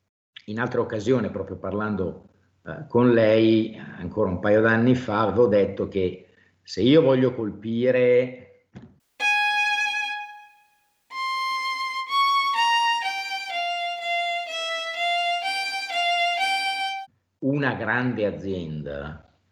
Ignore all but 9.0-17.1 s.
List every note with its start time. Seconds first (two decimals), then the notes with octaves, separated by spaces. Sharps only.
9.20 G#5
11.13 C6
12.09 C#6
12.56 A#5
13.04 G5
13.52 F5
14.01 F5
14.49 E5
14.96 F5
15.44 G5
15.93 F5
16.40 G5